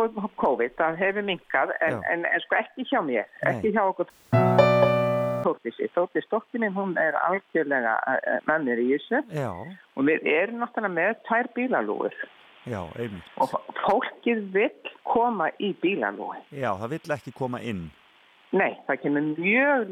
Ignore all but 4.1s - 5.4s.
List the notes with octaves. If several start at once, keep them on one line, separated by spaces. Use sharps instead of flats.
B2 F#3 E5
D5
D5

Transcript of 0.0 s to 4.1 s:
og COVID, það hefur minkað, en, en, en sko ekki hjá mér, Nei. ekki hjá okkur